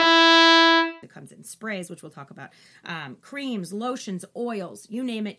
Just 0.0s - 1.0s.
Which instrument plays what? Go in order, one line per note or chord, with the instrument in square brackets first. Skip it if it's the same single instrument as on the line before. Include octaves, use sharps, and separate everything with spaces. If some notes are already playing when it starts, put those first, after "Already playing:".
Already playing: [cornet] E4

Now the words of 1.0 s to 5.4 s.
It comes in sprays, which we'll talk about. Um, creams, lotions, oils, you name it.